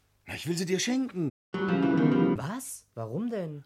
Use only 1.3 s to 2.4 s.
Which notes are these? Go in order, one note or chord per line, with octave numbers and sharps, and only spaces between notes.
F#3 G3
C#3 F3
E3
D#3 B3
F3 G3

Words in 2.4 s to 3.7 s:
Was? Warum denn?